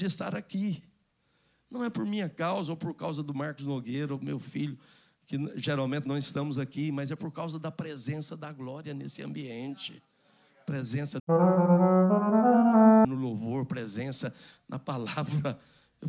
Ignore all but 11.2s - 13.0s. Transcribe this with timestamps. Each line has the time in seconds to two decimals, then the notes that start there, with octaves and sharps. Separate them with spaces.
11.29 E3
11.38 F3
11.45 F#3
11.56 F3
11.67 F3
11.78 F#3
12.10 G#3
12.20 G#3
12.31 A3
12.42 B3
12.53 A#3
12.63 A#3
12.74 A3